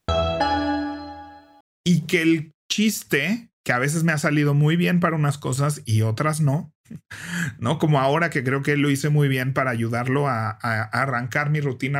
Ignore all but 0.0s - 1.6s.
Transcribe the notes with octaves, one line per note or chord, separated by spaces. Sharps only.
E2 E5
D4 G#5